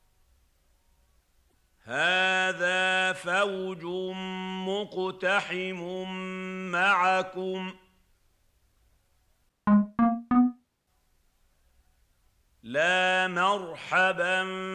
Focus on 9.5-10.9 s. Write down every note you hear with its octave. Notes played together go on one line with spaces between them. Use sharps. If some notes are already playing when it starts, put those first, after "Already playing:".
G#3
A#3
B3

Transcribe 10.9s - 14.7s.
لا مرحبا